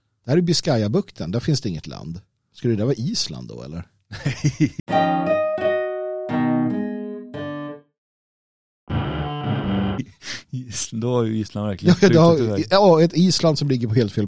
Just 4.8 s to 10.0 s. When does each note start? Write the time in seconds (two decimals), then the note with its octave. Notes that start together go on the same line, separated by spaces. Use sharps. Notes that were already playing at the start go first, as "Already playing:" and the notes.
4.88 D#2 F3 C#4 A#4 D#5 G5
5.26 D#5
5.58 F#4 D#5
6.29 B2 D#3
6.70 G#3
7.34 D3
8.89 E2 A2 C#3
9.04 D2 D3 D#3
9.18 D3
9.44 A2 C#3 G#3
9.64 D2 G2 A#2 G3